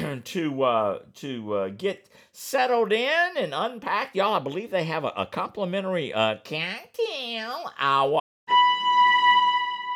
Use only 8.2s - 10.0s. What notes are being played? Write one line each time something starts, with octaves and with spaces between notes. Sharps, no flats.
B5